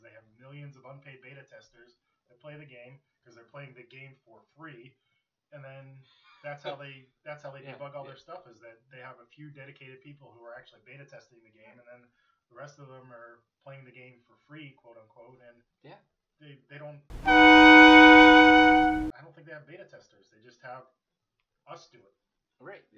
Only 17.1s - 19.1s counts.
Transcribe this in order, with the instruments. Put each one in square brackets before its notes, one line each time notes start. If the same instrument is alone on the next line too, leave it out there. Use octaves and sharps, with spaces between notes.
[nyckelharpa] D#4 B4 [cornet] F#5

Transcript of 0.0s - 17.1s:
they have millions of unpaid beta testers that play the game because they're playing the game for free, and then that's how they that's how they Yeah, debug all yeah. their stuff is that they have a few dedicated people who are actually beta testing the game, and then the rest of them are playing the game for free, quote unquote, and Yeah. they they don't